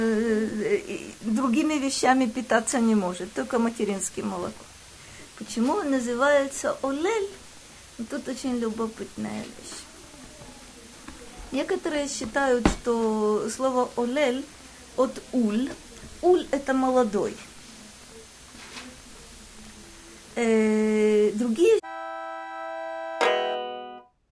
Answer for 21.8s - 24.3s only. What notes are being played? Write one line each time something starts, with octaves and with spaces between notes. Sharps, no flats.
E4 E5 G5
B2 G#3 B3